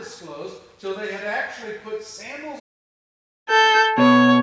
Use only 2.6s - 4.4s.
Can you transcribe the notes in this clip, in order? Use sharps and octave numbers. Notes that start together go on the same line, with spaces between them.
A4 G6
B2 C#5